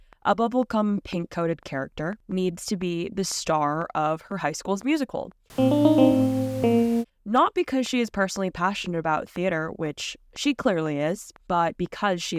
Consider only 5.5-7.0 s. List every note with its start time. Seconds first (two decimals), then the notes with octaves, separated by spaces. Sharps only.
5.58 A#2 C4
5.71 D4
5.85 D#4
5.98 C4
6.11 A2
6.62 A2 A#3